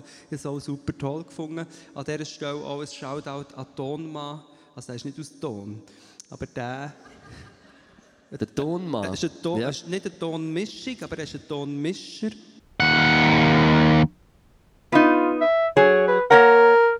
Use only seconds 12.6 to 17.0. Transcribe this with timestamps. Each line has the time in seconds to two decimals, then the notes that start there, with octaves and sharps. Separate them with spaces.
12.80 D#2 F#5
14.92 B3 D#4 F4
15.41 E5
15.77 F#3 G#4 C#5
16.08 B4
16.31 A#3 A#4 C#5 F#5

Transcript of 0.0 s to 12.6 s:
Ich habe es auch super toll gefunden. An dieser Stelle auch ein Shoutout an Tonmann. Also, er ist nicht aus Ton. Aber der... Der Tonmann. Er ist, ein Ton, Ja. er ist nicht eine Tonmischung, aber er ist ein Tonmischer.